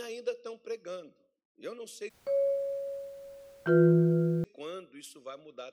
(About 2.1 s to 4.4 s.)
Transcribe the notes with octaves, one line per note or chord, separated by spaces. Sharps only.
C#5
E3 F4 B4